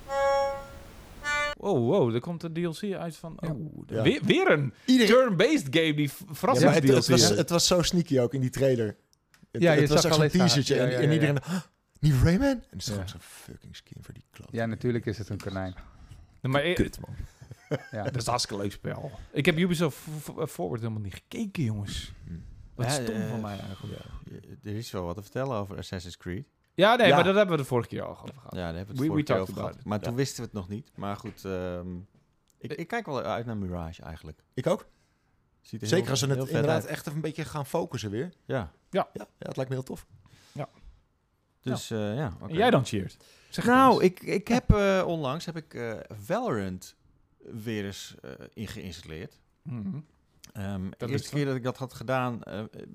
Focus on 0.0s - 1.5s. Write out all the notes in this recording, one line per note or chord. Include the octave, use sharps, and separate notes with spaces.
C#4
D4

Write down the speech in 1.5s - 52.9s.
Wow, wow, er komt een DLC uit van... Ja. Oh, Ja. weer, weer een Iedereen, turn-based game die v- Ja, maar verrassings het, DLC het, was, het was zo sneaky ook in die trailer. Het, Ja, je het was zag zo'n alleen haar. teasertje Ja, en, ja, en iedereen... "Huh, niet Rayman? En het is Ja. gewoon zo'n fucking skin voor die klap. Ja, natuurlijk is het een konijn. Nee, maar, eh, man. Ja. dat is een hartstikke leuk spel. Ik heb Ubisoft f- Forward helemaal niet gekeken, jongens. Wat Ja, stom eh, van mij eigenlijk. Er is wel wat te vertellen over Assassin's Creed. Ja, nee, Ja. maar dat hebben we de vorige keer al over gehad. Ja, daar hebben we het We- we vorige keer over gehad. Maar toen Ja. wisten we het nog niet. Maar goed, ehm, ik, ik kijk wel uit naar Mirage eigenlijk. Ik ook. Ziet er Zeker heel- als ze het inderdaad uit. echt even een beetje gaan focussen weer. Ja, Ja, ja het lijkt me heel tof. Dus ja, ja oké. En jij dan? Zeg het Nou, ik, ik heb eh, onlangs heb ik eh, Valorant weer eens eh ingeïnstalleerd. Mhm. Ehm, de is eerste keer dat ik dat had gedaan, eh,